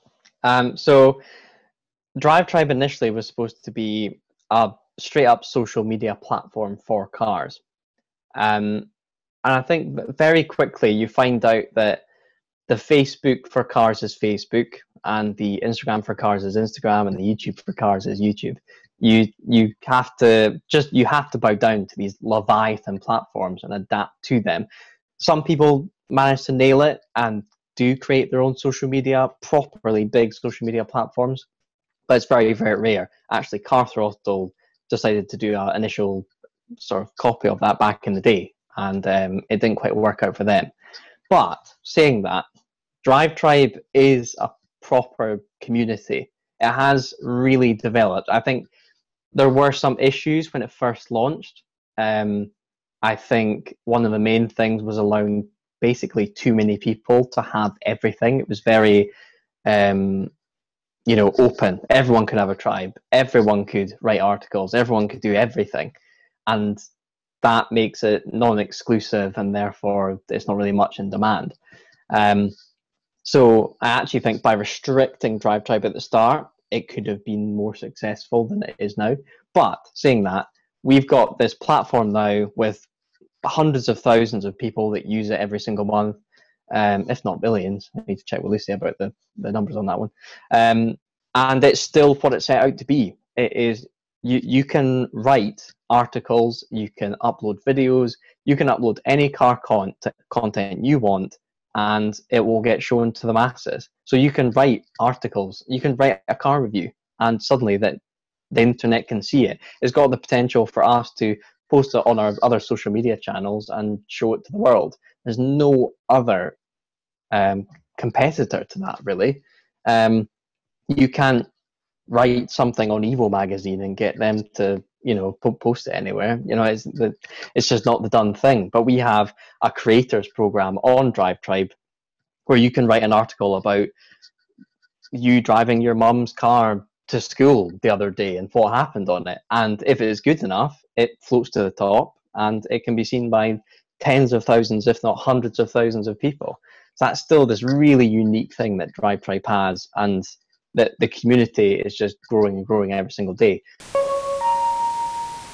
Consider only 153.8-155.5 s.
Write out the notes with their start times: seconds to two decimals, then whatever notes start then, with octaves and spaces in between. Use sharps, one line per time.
153.95 C#5
154.41 A#5